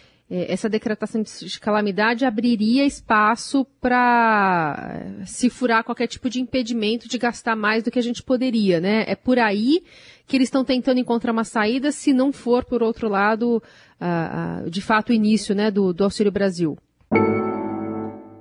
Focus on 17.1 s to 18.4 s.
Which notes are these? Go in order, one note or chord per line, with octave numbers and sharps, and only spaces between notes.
G#1 A2 F#4 A4 C#7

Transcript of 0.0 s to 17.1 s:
é, essa decretação de calamidade abriria espaço para é, se furar qualquer tipo de impedimento de gastar mais do que a gente poderia, né? É por aí que eles estão tentando encontrar uma saída, se não for, por outro lado, uh, de fato, o início né, do, do Auxílio Brasil.